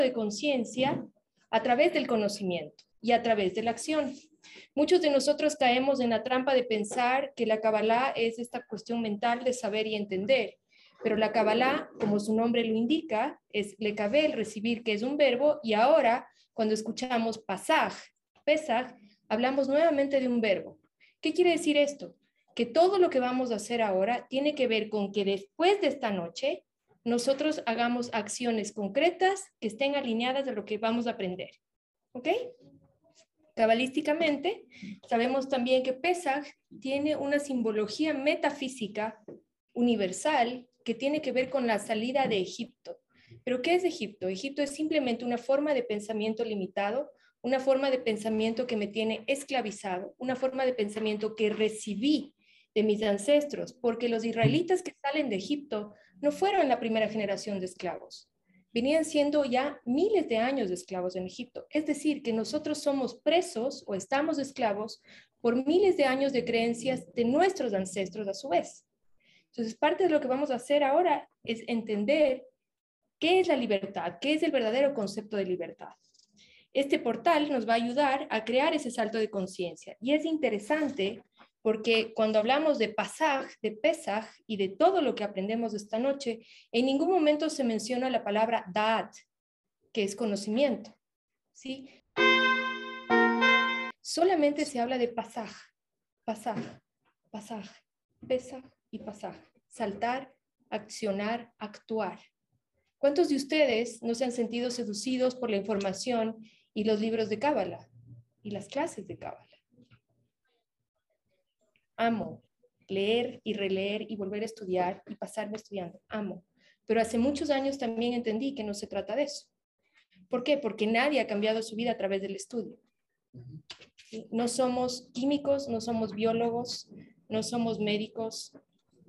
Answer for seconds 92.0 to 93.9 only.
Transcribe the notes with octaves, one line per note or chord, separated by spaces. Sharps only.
A#3 F4 G#4 C5
A#3 F4 G#4 A#4
C5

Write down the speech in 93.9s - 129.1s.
Solamente se habla de pasaj, pasaj, pasaj, pesaj y pasaj. Saltar, accionar, actuar. ¿Cuántos de ustedes no se han sentido seducidos por la información y los libros de Cábala? y las clases de Cábala. Amo leer y releer y volver a estudiar y pasarme estudiando. Amo. Pero hace muchos años también entendí que no se trata de eso. ¿Por qué? Porque nadie ha cambiado su vida a través del estudio. No somos químicos, no somos biólogos, no somos médicos